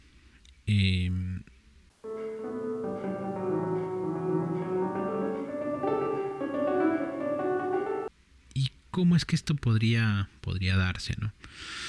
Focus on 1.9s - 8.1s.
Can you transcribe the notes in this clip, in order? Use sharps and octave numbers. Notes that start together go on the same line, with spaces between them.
A3
A3
B3
A3
G3
G3
G3
F#3
E3
F#3
F#3
E3
F#3
E3
F#3
F#3
G3
G3
A3
C#4
D4
D4
D4
G4
A4
G4
C#4
D4
F#4
E4
C#4
D4
F#4
F#4
G4
A4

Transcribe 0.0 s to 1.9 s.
Em,